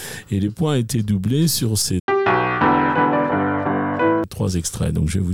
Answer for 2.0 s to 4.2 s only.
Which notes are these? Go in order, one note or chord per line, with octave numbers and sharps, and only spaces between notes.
G4
B1 B2
E1 E2 D3
E1 E2 D3 B4
D5
G1 G2 D3
G1 G2 D3
A2 E3 B4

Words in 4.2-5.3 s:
trois extraits. Donc, je vais vous